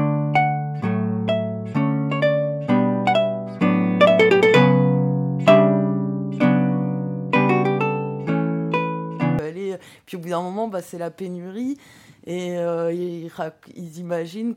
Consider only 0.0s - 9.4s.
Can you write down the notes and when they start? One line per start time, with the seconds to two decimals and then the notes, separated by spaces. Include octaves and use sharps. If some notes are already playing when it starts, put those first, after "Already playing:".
Already playing: D3 A3 D4
0.35 F#5
0.82 A2 F#3 A3
1.29 E5
1.75 D3 A3 C#4
2.11 C#5
2.22 D5
2.68 B2 G3 B3 D4
3.07 F#5
3.15 E5
3.61 A2 F#3 B3 D4
4.01 D5
4.07 E5
4.19 A4
4.31 G4
4.43 A4
4.54 C#3 F#3 B3 B4
5.47 C#3 G3 D4 E5
6.40 C#3 F#3 B3 D4
7.33 C#3 G3 B3 D4 B4
7.49 F#4
7.65 G4
7.81 A4
8.27 E3 A3 C#4
8.74 B4
9.20 C#3 E3 B3 D4